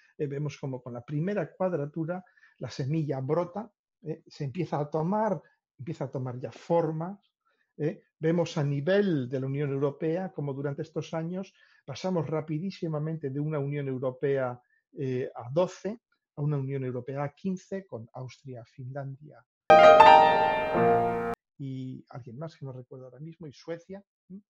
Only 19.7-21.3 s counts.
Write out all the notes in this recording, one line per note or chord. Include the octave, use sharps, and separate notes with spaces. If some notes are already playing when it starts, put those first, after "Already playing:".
Already playing: A#2 F3 D#5 G5
F5
D#5 G5
A5
G5 A#5
A#2 F3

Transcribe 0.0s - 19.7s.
Eh, vemos como con la primera cuadratura la semilla brota, eh, se empieza a tomar, empieza a tomar ya formas. Eh, vemos a nivel de la Unión Europea como durante estos años pasamos rapidísimamente de una Unión Europea a 12, a una Unión Europea a 15, con Austria, Finlandia